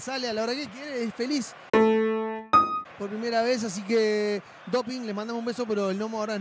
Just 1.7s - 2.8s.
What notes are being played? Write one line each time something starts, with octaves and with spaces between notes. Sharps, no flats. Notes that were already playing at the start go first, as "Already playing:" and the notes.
A3
D#6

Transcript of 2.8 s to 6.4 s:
por primera vez, así que Doping, le mandamos un beso, pero el gnomo ahora es